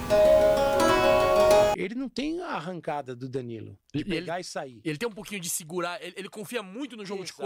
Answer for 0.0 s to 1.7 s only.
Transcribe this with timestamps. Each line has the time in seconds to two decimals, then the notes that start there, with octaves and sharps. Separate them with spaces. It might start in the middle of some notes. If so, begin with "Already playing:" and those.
Already playing: E2
0.10 G#3
0.25 C#4
0.41 G#3
0.57 C#4
0.73 B2
0.80 E4
0.88 G#3 F#4
1.04 C#4
1.20 G#3
1.36 G#3 A#4
1.51 E3 G#4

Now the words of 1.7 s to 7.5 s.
Ele não tem a arrancada do Danilo de E pegar e sair. Ele tem um pouquinho de segurar, ele, ele confia muito no jogo de Exato.